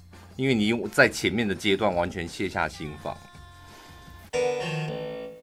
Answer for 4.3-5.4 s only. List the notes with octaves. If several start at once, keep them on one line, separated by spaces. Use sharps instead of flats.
D3 B3 A#4
D#3 F3 F#3
A1